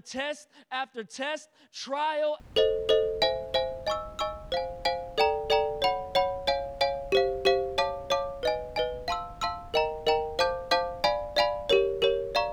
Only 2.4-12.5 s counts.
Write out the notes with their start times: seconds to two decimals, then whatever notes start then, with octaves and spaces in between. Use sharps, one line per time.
2.56 A4 C5 D#5
2.89 A4 C5 D#5
3.22 C5 E5 G#5
3.54 C5 E5 G#5
3.87 D#5 G#5 C#6 E6
4.19 D#5 G#5 C#6 E6
4.52 C5 F5 G#5
4.85 C5 F5 G#5
5.18 A4 D5 G5 A#5
5.50 A4 D5 G5 A#5
5.82 C#5 F#5 B5
6.15 C#5 F#5 B5
6.47 C#5 F5 G#5
6.81 C#5 F5 G#5
7.12 G4 C5 F5
7.45 G4 C5 F5
7.78 C#5 F5 A5 D6
8.10 C#5 F5 A5 D6
8.43 B4 D#5 G#5
8.76 B4 D#5 G#5
9.08 F5 A5 C6 E6
9.41 F5 A5 C6 E6
9.74 A#4 D#5 G5 A#5
10.07 A#4 D#5 G5 A#5
10.39 C5 F5 A5 D6 G6
10.71 C5 F5 A5 D6 G6
11.04 D5 F5 G#5 B5
11.36 D5 F5 G#5 B5
11.69 G4 A#4 C#5
12.02 G4 A#4 C#5
12.35 D5 F5 A#5 C#6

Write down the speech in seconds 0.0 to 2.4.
test after test, trial